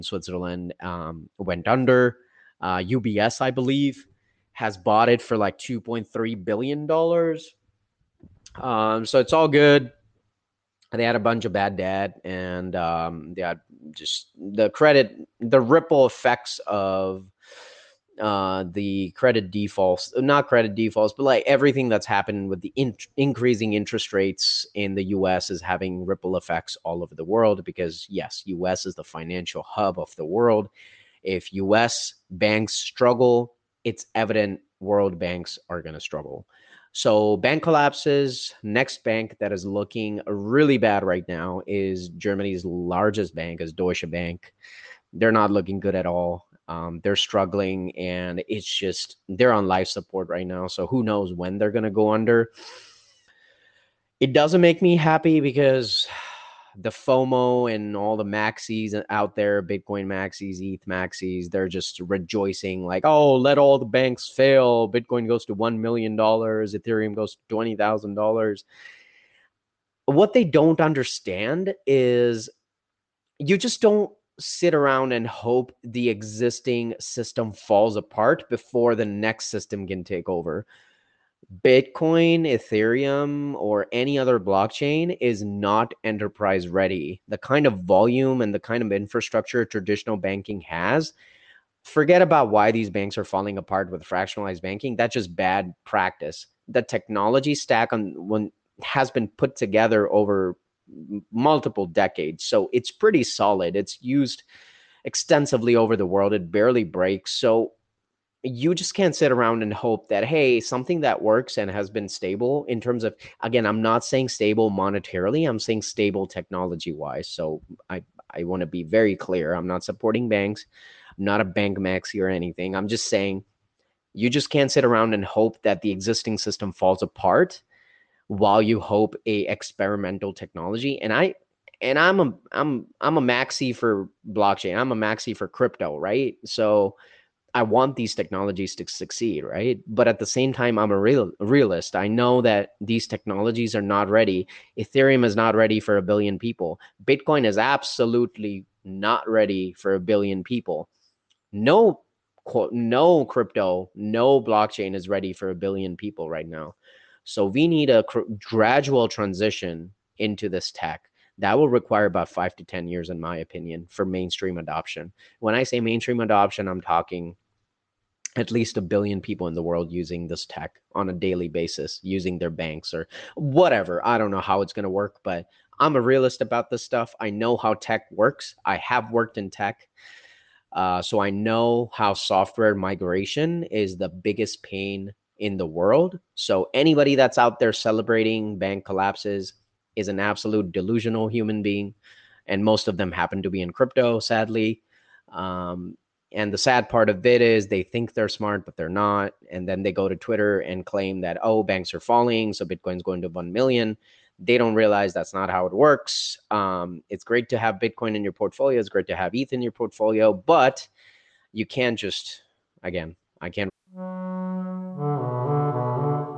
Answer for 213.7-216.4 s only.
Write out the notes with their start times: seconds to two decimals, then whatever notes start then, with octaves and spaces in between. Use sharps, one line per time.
213.89 F#3
214.94 D3
215.19 B2
215.46 D3
215.72 B2
215.97 D3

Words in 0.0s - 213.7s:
Switzerland, um, went under. Uh, UBS, I believe, has bought it for like two point three billion dollars. Um, so it's all good. They had a bunch of bad debt, and um, they had just the credit, the ripple effects of uh, the credit defaults, not credit defaults, but like everything that's happened with the in- increasing interest rates in the US is having ripple effects all over the world because, yes, US is the financial hub of the world. If US banks struggle, it's evident world banks are going to struggle. So, bank collapses. Next bank that is looking really bad right now is Germany's largest bank, is Deutsche Bank. they're not looking good at all. Um, they're struggling, and it's just they're on life support right now. So who knows when they're gonna go under? It doesn't make me happy because the FOMO and all the maxis out there, Bitcoin maxis, ETH maxis, they're just rejoicing like, oh, let all the banks fail. Bitcoin goes to $1 million, Ethereum goes to $20,000. What they don't understand is you just don't sit around and hope the existing system falls apart before the next system can take over. Bitcoin, Ethereum, or any other blockchain is not enterprise ready. The kind of volume and the kind of infrastructure traditional banking has, forget about why these banks are falling apart with fractionalized banking. That's just bad practice. The technology stack on when has been put together over multiple decades, so it's pretty solid. It's used extensively over the world. It barely breaks. So you just can't sit around and hope that hey something that works and has been stable in terms of again i'm not saying stable monetarily i'm saying stable technology wise so i i want to be very clear i'm not supporting banks i'm not a bank maxi or anything i'm just saying you just can't sit around and hope that the existing system falls apart while you hope a experimental technology and i and i'm a i'm i'm a maxi for blockchain i'm a maxi for crypto right so I want these technologies to succeed, right? But at the same time, I'm a real realist. I know that these technologies are not ready. Ethereum is not ready for a billion people. Bitcoin is absolutely not ready for a billion people. No, no crypto, no blockchain is ready for a billion people right now. So we need a cr- gradual transition into this tech that will require about five to 10 years, in my opinion, for mainstream adoption. When I say mainstream adoption, I'm talking at least a billion people in the world using this tech on a daily basis, using their banks or whatever. I don't know how it's going to work, but I'm a realist about this stuff. I know how tech works. I have worked in tech. Uh, so I know how software migration is the biggest pain in the world. So anybody that's out there celebrating bank collapses is an absolute delusional human being. And most of them happen to be in crypto, sadly. Um, and the sad part of it is they think they're smart, but they're not. And then they go to Twitter and claim that, oh, banks are falling. So Bitcoin's going to 1 million. They don't realize that's not how it works. Um, it's great to have Bitcoin in your portfolio. It's great to have ETH in your portfolio, but you can't just, again, I can't